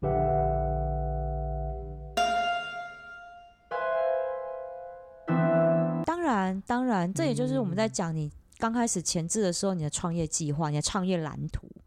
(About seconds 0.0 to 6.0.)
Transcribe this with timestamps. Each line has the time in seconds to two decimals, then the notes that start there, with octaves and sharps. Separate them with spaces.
0.02 A#1 D3 G4 B4 E5 F#5
2.17 F5
3.71 B4 C5 E5 F5 G#5
5.27 E3 B3 C4 D4 E4 E5